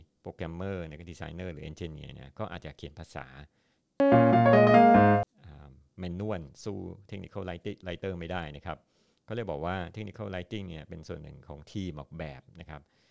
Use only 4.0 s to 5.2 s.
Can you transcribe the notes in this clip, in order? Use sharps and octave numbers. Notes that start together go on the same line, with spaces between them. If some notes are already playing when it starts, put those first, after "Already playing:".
Already playing: C#4
A#2 F5
A#2 F5
C#5
G#3 D#5
D#5
A#3 F5
G#2